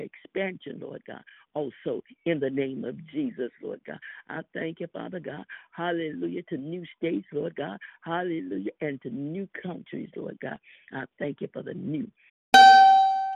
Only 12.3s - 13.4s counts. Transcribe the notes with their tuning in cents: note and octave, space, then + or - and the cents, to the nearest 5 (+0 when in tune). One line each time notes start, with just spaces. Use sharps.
G5 -25